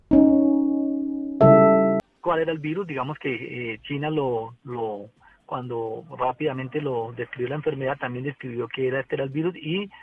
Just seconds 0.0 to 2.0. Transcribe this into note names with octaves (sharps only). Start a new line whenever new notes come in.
C#4 D#4
C#3 G3 E4 A4 E5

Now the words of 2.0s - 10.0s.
cuál era el virus, digamos que eh, China lo, lo, cuando rápidamente lo describió la enfermedad, también describió que era este era el virus y